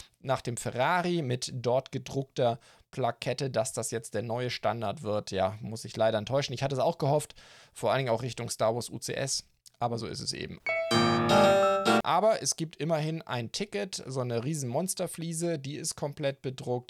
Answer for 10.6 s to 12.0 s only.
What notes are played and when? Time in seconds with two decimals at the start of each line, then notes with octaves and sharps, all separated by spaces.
10.66 E5 C#7
10.91 G#1 A#2 G5
11.29 D3 G3 G#3
11.44 G3
11.63 E6
11.86 G3 A3 A#3 E4 F#4 F6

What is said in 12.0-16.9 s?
Aber es gibt immerhin ein Ticket, so eine riesen Monsterfliese, die ist komplett bedruckt.